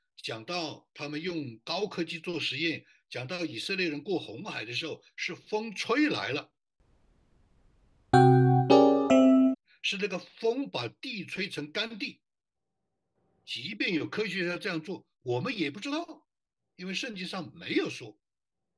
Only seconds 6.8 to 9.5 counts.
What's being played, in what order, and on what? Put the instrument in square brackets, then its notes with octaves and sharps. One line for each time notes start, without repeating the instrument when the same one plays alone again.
[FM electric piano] C3 F#4 F#5 G5
C#4 G4 G#4 A#4 D5
C4 E5